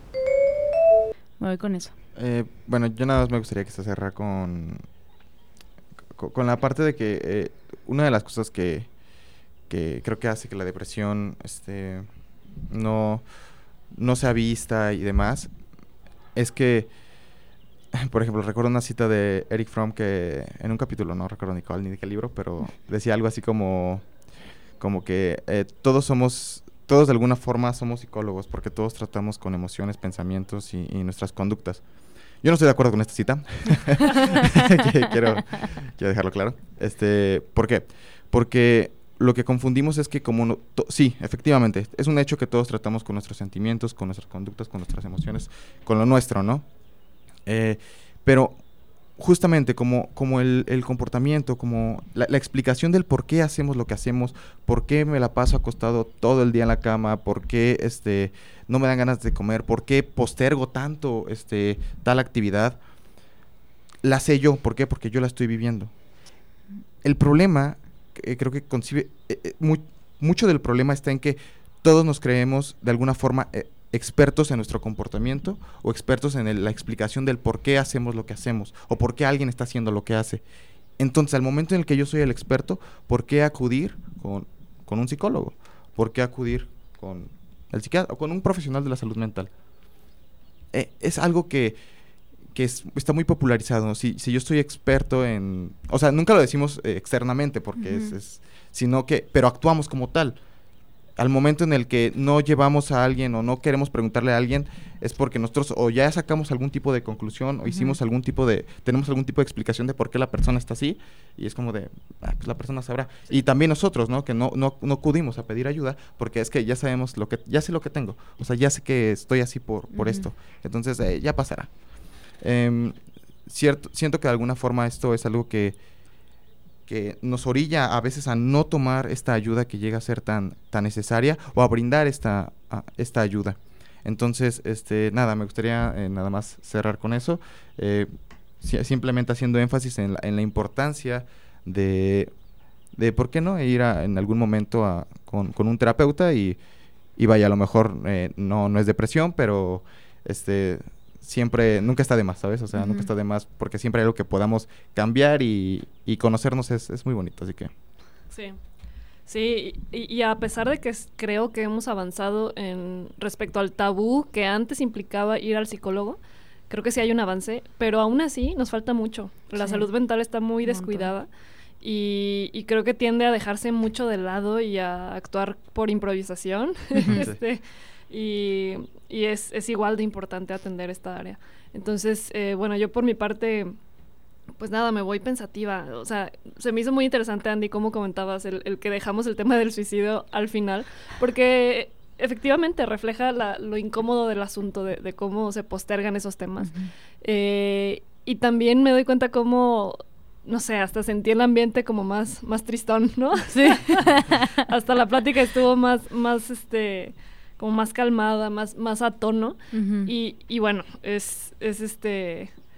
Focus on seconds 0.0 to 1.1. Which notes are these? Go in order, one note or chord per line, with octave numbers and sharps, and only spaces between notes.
C5
C#5
D5
E5
A4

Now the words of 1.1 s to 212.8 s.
Me voy con eso. Eh, bueno, yo nada más me gustaría que se cerrara con, co- con la parte de que eh, una de las cosas que, que creo que hace que la depresión este, no, no sea vista y demás es que, por ejemplo, recuerdo una cita de Eric Fromm que en un capítulo, no recuerdo ni cuál ni de qué libro, pero decía algo así como, como que eh, todos somos, todos de alguna forma somos psicólogos porque todos tratamos con emociones, pensamientos y, nuestras conductas. Yo no estoy de acuerdo con esta cita. Quiero, quiero dejarlo claro. Este, ¿Por qué? Porque lo que confundimos es que como no, sí, efectivamente, es un hecho que todos tratamos con nuestros sentimientos, con nuestras conductas, con nuestras emociones, con lo nuestro, ¿no? Eh, pero justamente como, como el, comportamiento, como la, explicación del por qué hacemos lo que hacemos, por qué me la paso acostado todo el día en la cama, por qué este, no me dan ganas de comer, por qué postergo tanto este, tal actividad, la sé yo. ¿Por qué? Porque yo la estoy viviendo. El problema, eh, creo que concibe, eh, mu- mucho del problema está en que todos nos creemos de alguna forma expertos en nuestro comportamiento o expertos en el- la explicación del por qué hacemos lo que hacemos o por qué alguien está haciendo lo que hace. Entonces, al momento en el que yo soy el experto, ¿por qué acudir con, con un psicólogo? ¿Por qué acudir con el psiquiatra o con un profesional de la salud mental? Eh, es algo que, que es- está muy popularizado. ¿no? Si, si yo estoy experto en... O sea, nunca lo decimos eh, externamente porque es- Sino que... Pero actuamos como tal. Al momento en el que no llevamos a alguien o no queremos preguntarle a alguien, es porque nosotros o ya sacamos algún tipo de conclusión o hicimos algún tipo de... Tenemos algún tipo de explicación de por qué la persona está así. Y es como de... "Ah, pues la persona sabrá. Y también nosotros, ¿no? Que no, no, no acudimos a pedir ayuda porque es que ya sabemos lo que... Ya sé lo que tengo. O sea, ya sé que estoy así por, por esto. Entonces, eh, ya pasará. Em, cierto, siento que de alguna forma esto es algo que, que nos orilla a veces a no tomar esta ayuda que llega a ser tan, tan necesaria o a brindar esta, esta ayuda. Entonces, este, nada, me gustaría eh, nada más cerrar con eso, eh, si- simplemente haciendo énfasis en la, en la importancia de, de, ¿por qué no?, ir a- en algún momento a- con, con un terapeuta y, y vaya, a lo mejor eh, no, no es depresión, pero este siempre, nunca está de más, ¿sabes? O sea, nunca está de más porque siempre hay algo que podamos cambiar y, y conocernos es, es muy bonito, así que... Sí. Sí, y, y a pesar de que es- creo que hemos avanzado en respecto al tabú que antes implicaba ir al psicólogo, creo que sí hay un avance, pero aún así nos falta mucho. La Sí. salud mental está muy descuidada y, y creo que tiende a dejarse mucho de lado y a actuar por improvisación. Este, y y es, es igual de importante atender esta área. Entonces, eh, bueno, yo por mi parte pues nada, me voy pensativa. O sea, se me hizo muy interesante, Andy, como comentabas, el, el que dejamos el tema del suicidio al final, porque efectivamente refleja la- lo incómodo del asunto, de, de cómo se postergan esos temas. Eh, y también me doy cuenta cómo, no sé, hasta sentí el ambiente como más, más tristón, ¿no? Sí. hasta la plática estuvo más, más, este, como más calmada, más, más a tono. Y, y bueno, es, es este